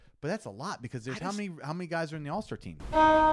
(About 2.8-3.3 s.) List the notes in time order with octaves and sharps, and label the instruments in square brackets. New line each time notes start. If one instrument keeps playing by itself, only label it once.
[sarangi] D#4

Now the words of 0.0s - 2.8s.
But that's a lot because there's how many how many guys are in the All Star team?